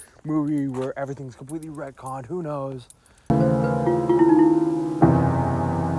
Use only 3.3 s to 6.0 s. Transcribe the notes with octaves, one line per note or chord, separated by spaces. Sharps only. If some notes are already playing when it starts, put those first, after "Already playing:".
Already playing: D#2 C#3 E3 A3
C5
B4
F4
F4
E4
D#4
E4
F#1 E2 C3 E3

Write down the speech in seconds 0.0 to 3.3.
movie where everything's completely retconned. Who knows?